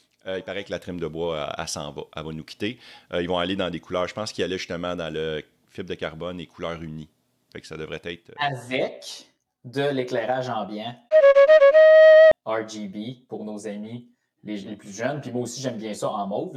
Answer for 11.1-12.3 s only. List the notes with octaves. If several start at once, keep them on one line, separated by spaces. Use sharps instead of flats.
D#5
C#5
C#5
D#5
C#5
D#5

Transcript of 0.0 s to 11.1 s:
euh, il paraît que la trim de bois, elle, elle s'en va. Elle va nous quitter. Euh, ils vont aller dans des couleurs, je pense qu'ils allaient justement dans le fibre de carbone et couleurs unies. Fait que ça devrait être. euh, Avec de l'éclairage ambiant